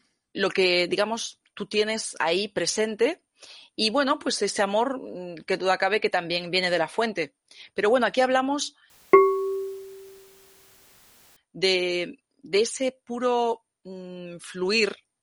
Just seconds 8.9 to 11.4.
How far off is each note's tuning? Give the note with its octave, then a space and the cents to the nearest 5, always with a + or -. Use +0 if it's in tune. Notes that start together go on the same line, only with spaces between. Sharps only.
G4 -20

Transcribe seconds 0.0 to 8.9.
lo que, digamos, tú tienes ahí presente. Y bueno, pues ese amor, mm, que duda cabe que también viene de la fuente. Pero bueno, aquí hablamos